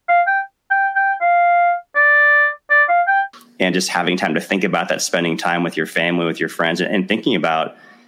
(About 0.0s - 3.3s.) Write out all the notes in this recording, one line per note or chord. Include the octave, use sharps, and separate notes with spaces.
F5
G5
G5
G5
F5
D5
D5
F5
G5